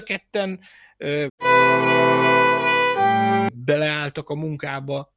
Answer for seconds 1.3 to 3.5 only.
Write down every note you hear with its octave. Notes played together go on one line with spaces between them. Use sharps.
C3 E3 A3 B4
B4
B4
B4
A2 G3 G4